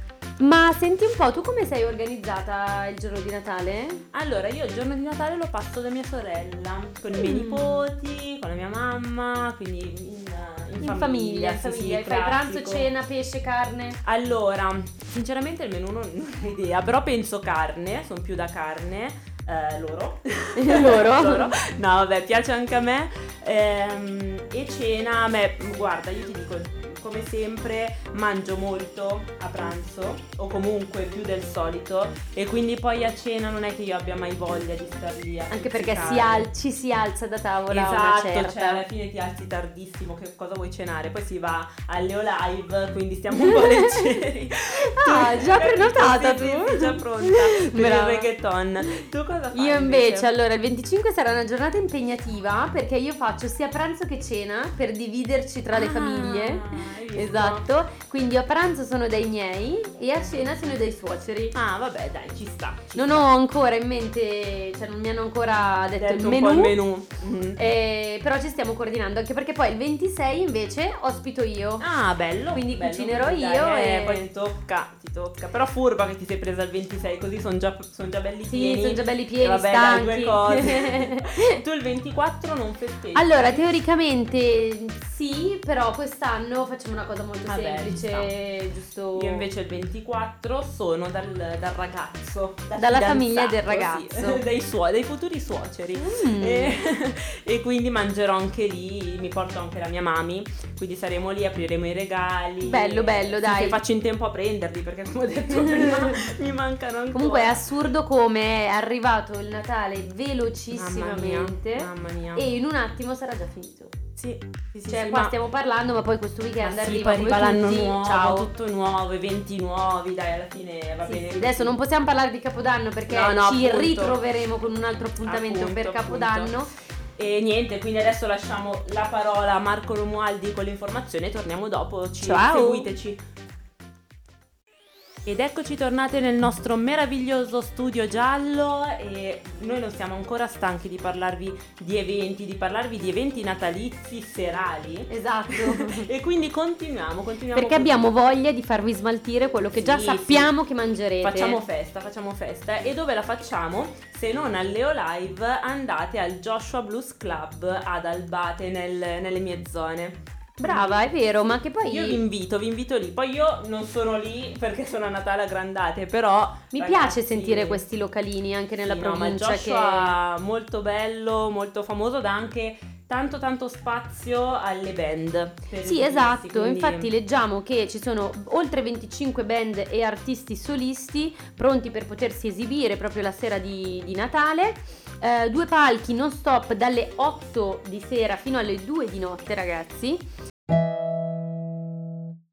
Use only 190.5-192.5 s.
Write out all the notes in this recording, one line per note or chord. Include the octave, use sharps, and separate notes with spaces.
E3 D#5 E5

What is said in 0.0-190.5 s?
Ma senti un po', tu come sei organizzata il giorno di Natale? Allora, io il giorno di Natale lo passo da mia sorella, con i miei Mm. nipoti, con la mia mamma, quindi in, in In famiglia, in sì, sì, famiglia. Fai pranzo, classico. cena, pesce, carne? Allora, sinceramente il menù non, non ho idea, però penso carne, sono più da carne. eh, loro. Loro? No, vabbè, piace anche a me. Ehm, e cena, a me, guarda, io ti dico, come sempre mangio molto a pranzo o comunque più del solito e quindi poi a cena non è che io abbia mai voglia di star lì Anche perché si al- ci si alza da tavola Esatto, certa. cioè alla fine ti alzi tardissimo, che cosa vuoi cenare? Poi si va all'Eo Live, quindi stiamo un po' leggeri. Ah, Tu- già prenotata tu? sì, già pronta per il reggaeton. Tu cosa fai? Io invece, allora, il 25 sarà una giornata impegnativa perché io faccio sia pranzo che cena per dividerci tra le Ah, famiglie. I Esatto, quindi a pranzo sono dai miei e a cena sono dei suoceri. Ah, vabbè, dai, ci sta. ci Non sta. ho ancora in mente, cioè non mi hanno ancora detto, detto il menù. il menù. Mhm. eh, però ci stiamo coordinando anche perché poi il 26 invece ospito io. Ah, bello. Quindi bello, cucinerò dai, io eh, e- poi ti tocca, ti tocca. Però furba che ti sei presa il 26, così sono già, son già belli Sì, pieni. sono già belli E pieni, vabbè, dai, stanchi. due cose. tu il 24 non festeggi. Allora, teoricamente sì, però quest'anno facciamo una cosa molto Vabbè, semplice, giusto? Io invece il 24 sono dal, dal ragazzo, dal Dalla famiglia del fidanzato, sì, ragazzo. dei, suoi, dei futuri suoceri. Mm. E, e quindi mangerò anche lì, mi porto anche la mia mami, quindi saremo lì, apriremo i regali. Bello, bello, dai. che faccio in tempo a prenderli perché come ho detto prima mi mancano ancora. Comunque è assurdo come è arrivato il Natale Mamma mia, velocissimamente mamma mia. e in un attimo sarà già finito. Sì, sì, sì, Cioè, sì, qua ma- stiamo parlando, ma poi questo weekend ma sì, arriva come arriva l'anno tutti. nuovo, Ciao. tutto nuovo, eventi nuovi, dai, alla fine va Sì, bene. sì. Adesso non possiamo parlare di Capodanno perché No, no, ci appunto. ritroveremo con un altro appuntamento Appunto, per appunto. Capodanno. E niente, quindi adesso lasciamo la parola a Marco Romualdi con l'informazione e torniamo dopo. Ci Ciao. seguiteci. Ed eccoci tornate nel nostro meraviglioso studio giallo e noi non siamo ancora stanchi di parlarvi di eventi, di parlarvi di eventi natalizi serali. Esatto. E quindi continuiamo, continuiamo. Perché abbiamo voglia di farvi smaltire quello che già Sì, sappiamo che mangerete. Facciamo festa, facciamo festa. E dove la facciamo? Se non al Leo Live, andate al Joshua Blues Club ad Albate, nel- nelle mie zone. Brava, è vero, ma che poi Io vi invito, vi invito lì. Poi io non sono lì perché sono a Natale a Grandate, però. mi ragazzi, piace sentire questi localini anche nella sì, no, ma provincia che molto bello, molto famoso, dà anche tanto tanto spazio alle band. Sì, esatto, quindi- infatti leggiamo che ci sono oltre 25 band e artisti solisti pronti per potersi esibire proprio la sera di, di Natale. Eh, due palchi non stop dalle 8 di sera fino alle 2 di notte, ragazzi,